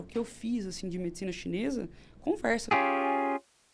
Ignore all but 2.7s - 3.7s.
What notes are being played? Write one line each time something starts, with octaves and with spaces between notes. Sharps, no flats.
C#4 F4 G4 G#4